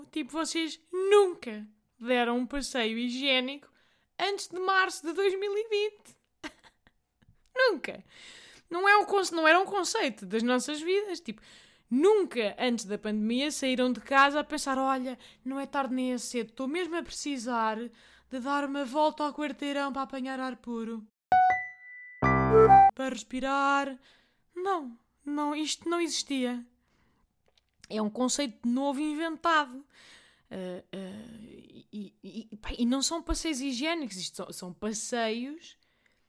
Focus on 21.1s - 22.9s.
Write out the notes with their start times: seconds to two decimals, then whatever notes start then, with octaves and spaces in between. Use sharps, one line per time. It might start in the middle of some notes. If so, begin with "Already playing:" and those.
21.32 F#5
21.50 B6
22.22 C2 D6 B6
22.51 A4
22.68 G5